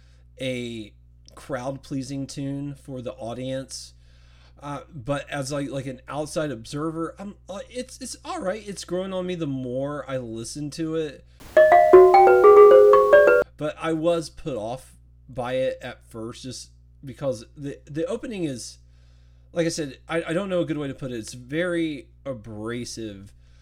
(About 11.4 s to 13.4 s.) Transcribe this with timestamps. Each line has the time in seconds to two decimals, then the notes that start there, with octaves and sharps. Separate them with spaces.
11.57 D#5
11.72 F5
11.93 F#4
12.14 G5
12.27 B4
12.44 G#4
12.56 G#4
12.71 C5
12.93 C#6
13.13 D5
13.27 B4